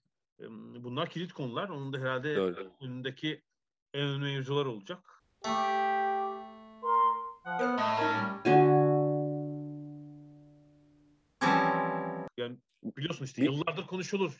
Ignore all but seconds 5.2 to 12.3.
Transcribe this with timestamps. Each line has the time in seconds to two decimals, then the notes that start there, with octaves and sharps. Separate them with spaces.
5.44 A3 G4
6.83 A#4 C6
7.46 F3 F#5
7.59 B3 A#4 C5 F6
7.78 A2 A3 D#5
7.97 C#4 D#4 A#4 D#5 A5
8.13 G3
8.45 D3 F#4 G#5
11.41 E3 F3 G3 C4 C#4 E4